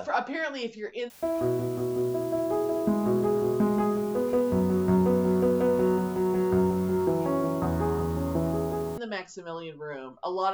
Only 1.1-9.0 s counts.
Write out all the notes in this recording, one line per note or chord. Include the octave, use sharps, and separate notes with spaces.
E4
B2
B2
B2
B2
E4
E4
G#4
E4
G#3
B2
G#4
B2
G#3
G#4
G#4
B3
B3
F#2
F#3
F#2
B3
F#3
B3
B3
F#3
F#3
F#3
F#3
F#2
F#3
F#3
E3
C#4
E3
E2
G#4
E2
C#4
E3
G#4
G#4